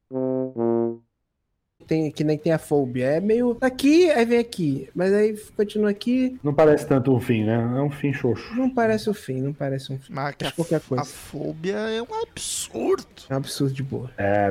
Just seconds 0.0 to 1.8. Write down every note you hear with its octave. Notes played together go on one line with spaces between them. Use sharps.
C3
A#2